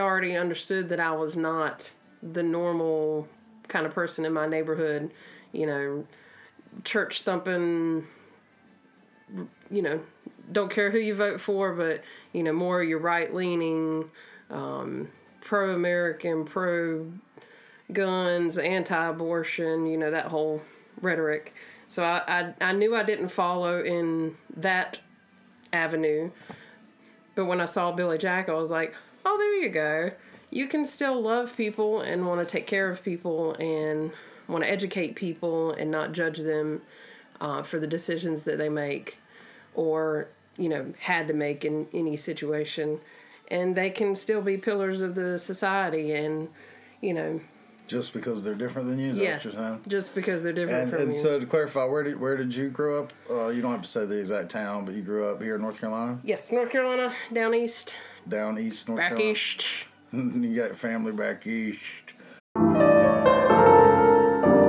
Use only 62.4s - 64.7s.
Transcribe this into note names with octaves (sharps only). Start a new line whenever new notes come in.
G2 E3 A3
D#5
D5
C#5
C5
F#2 C#3 F3 G#3 A4
A#4
A4
A#4
F2 D3 G3 A#3 D5